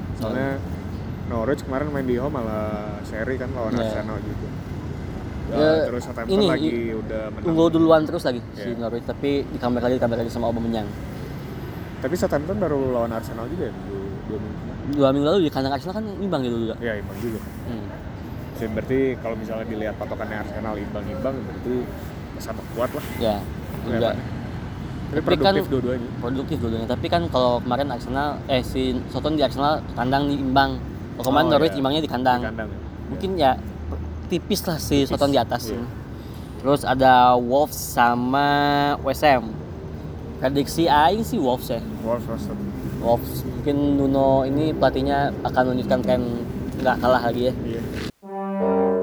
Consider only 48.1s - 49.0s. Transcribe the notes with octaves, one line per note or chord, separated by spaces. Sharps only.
G3
F#2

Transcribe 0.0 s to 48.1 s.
Soalnya Norwich kemarin main di home malah seri kan lawan Iya. Arsenal juga. Ya, Ya, terus Southampton ini, lagi i- udah menang. unggul duluan terus lagi si Iya. Norwich tapi di comeback lagi di comeback lagi sama Aubameyang Tapi Southampton baru lawan Arsenal juga ya dua minggu. dua minggu lalu di kandang Arsenal kan imbang gitu juga Ya imbang juga. hmm. Jadi berarti kalau misalnya dilihat patokannya Arsenal imbang-imbang berarti sama kuat lah. ya juga. Tapi Tapi kan- produktif dua-duanya. produktif dulunya tapi kan kalau kemarin Arsenal eh si Soton di Arsenal kandang imbang kalau kemarin Oh, Norwich iya. imbangnya di kandang, Di kandang ya. mungkin ya tipis lah si Tipis, Soton di atas iya. terus ada Wolves sama Ham prediksi Aing sih Wolves ya Wolves Roster. Wolves mungkin Nuno ini pelatihnya akan menunjukkan tren nggak kalah lagi ya Iya.